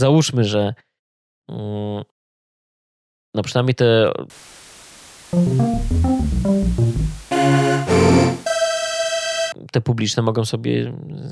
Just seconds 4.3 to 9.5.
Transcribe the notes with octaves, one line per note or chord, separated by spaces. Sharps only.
F3
C3
A#3
D1
E2
C4
D2
B1
G3
A#1
A#2
G#1
C#3 F4 F#6
F#2 C3 F3 A#3 A4 D7
E5 G6